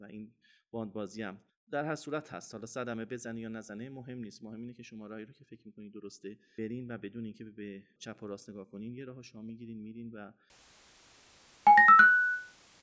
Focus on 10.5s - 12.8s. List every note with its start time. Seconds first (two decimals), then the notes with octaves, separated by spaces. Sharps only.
11.67 G#5
11.77 A#6
11.88 E6
11.99 F#6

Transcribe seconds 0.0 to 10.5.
و این باندبازی هم در هر صورت هست. حالا صدمه بزنی یا نزنه مهم نیست. مهم اینه که شما راهی رو که فکر می‌کنید درسته برین و بدون اینکه به چپ و راست نگاه کنین یه راه شما می‌گیرین میرین و